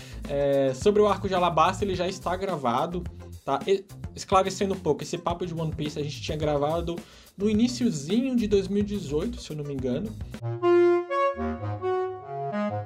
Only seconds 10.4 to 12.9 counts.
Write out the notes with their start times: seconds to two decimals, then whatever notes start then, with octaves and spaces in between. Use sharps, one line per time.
10.42 A#2
10.62 F4
11.11 C#5
11.36 D#2
11.60 G#2
11.82 F#4
12.20 C#3
12.52 G#3
12.70 G#2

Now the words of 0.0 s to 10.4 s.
É, sobre o arco de Alabasta, ele já está gravado. Tá? E, esclarecendo um pouco, esse papo de One Piece a gente tinha gravado no iníciozinho de 2018, se eu não me engano.